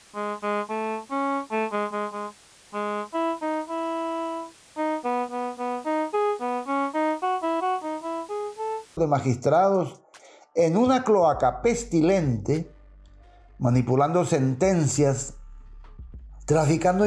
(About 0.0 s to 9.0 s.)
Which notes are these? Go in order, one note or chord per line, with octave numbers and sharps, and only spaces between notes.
G#3
G#3
A3
C#4
A3
G#3
G#3
G#3
G#3
E4
D#4
E4
D#4
B3
B3
B3
D#4
G#4
B3
C#4
D#4
F#4
E4
F#4
D#4
E4
G#4
A4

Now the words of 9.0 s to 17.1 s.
de magistrados en una cloaca pestilente manipulando sentencias, traficando